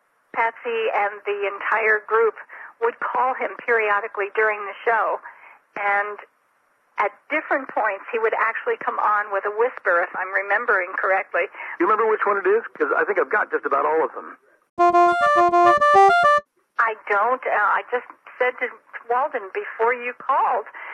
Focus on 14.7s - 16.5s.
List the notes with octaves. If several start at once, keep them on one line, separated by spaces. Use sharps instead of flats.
F4
F4
F5
D5
F4
F4
D5
D5
G4
F5
D5